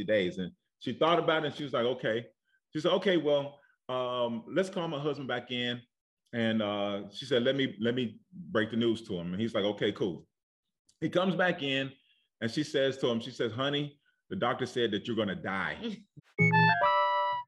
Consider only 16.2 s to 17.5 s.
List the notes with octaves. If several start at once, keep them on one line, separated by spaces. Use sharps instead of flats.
A#2 E3 G#4 C#7
A5
F5 G6 G#6
D5 B5 D6 E6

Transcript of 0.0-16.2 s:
days. And she thought about it and she was like, okay. She said, okay, well, um, let's call my husband back in. And uh, she said, let me let me break the news to him. And he's like, okay, cool. He comes back in and she says to him, she says, honey, the doctor said that you're gonna die.